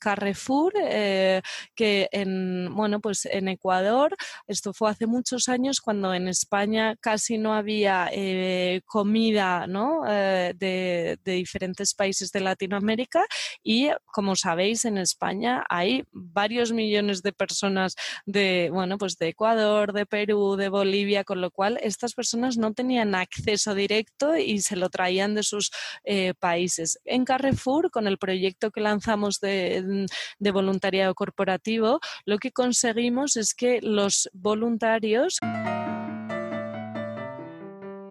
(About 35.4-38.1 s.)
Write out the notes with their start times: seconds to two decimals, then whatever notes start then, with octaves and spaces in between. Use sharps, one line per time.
35.42 A2 F5
35.54 E5
35.64 F#3 D#5 F5
35.86 A2
36.08 A2
36.29 F3 D5 E5
36.51 A2 D5 E5
36.73 A2 E5 F#5
36.95 A2 D5 E5
37.17 C3 D5 E5
37.39 E3
37.60 G3
37.82 G3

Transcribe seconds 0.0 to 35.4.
Carrefour eh, que en, bueno, pues en Ecuador. Esto fue hace muchos años cuando en España casi no había eh, comida eh, de, diferentes países de Latinoamérica y como sabéis en España hay varios millones de personas de, bueno, pues de Ecuador, de Perú, de Bolivia, con lo cual estas personas no tenían acceso directo y se lo traían de sus eh, países. En Carrefour, con el proyecto que lanzamos de voluntariado corporativo, lo que conseguimos es que los voluntarios